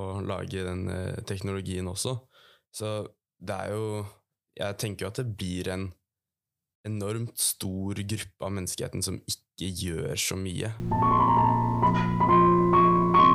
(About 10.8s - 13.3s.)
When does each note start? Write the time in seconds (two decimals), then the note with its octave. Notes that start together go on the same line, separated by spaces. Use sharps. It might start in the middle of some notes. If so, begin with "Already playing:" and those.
Already playing: A#2 F3
10.91 A#2 A5
11.02 C#6
11.11 C6
11.20 B5
11.28 A#5
11.36 A#2 A5
11.82 F3 B5
12.20 B5
12.28 F3 C6
12.73 F3 C#6
13.14 C#6
13.19 C3 C6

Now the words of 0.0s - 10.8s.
lage den eh, teknologien også. Så det er jo Jeg tenker jo at det blir en enormt stor gruppe av menneskeheten som ikke gjør så mye.